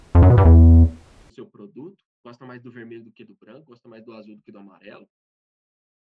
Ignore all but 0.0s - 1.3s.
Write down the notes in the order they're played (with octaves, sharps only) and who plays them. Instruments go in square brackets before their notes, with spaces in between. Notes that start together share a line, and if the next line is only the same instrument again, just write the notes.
[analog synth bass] F2
F#2
B2
G2
E2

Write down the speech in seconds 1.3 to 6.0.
seu produto. Gosta mais do vermelho do que do branco, gosta mais do azul do que do amarelo.